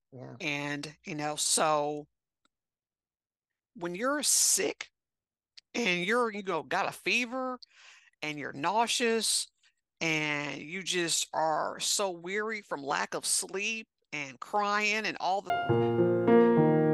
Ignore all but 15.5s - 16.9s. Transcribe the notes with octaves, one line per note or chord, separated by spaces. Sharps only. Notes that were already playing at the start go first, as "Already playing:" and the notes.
Already playing: F5
A#2
F3
A#3
D#3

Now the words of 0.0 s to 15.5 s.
week. Yeah. And you know, so when you're sick and you're you know, got a fever and you're nauseous and you just are so weary from lack of sleep and crying and all the